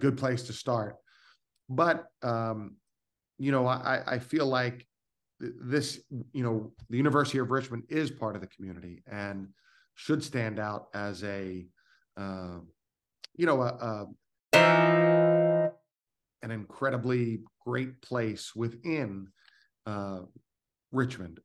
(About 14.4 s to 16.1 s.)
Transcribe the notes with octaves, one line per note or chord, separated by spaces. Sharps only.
E3 F3 D#4 E5